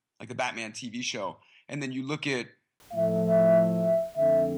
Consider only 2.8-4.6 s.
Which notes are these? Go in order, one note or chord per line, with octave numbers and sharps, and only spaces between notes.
A2 F3 A3 E5
F2 D3 A3 C4 E5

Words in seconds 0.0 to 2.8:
like the batman tv show and then you look at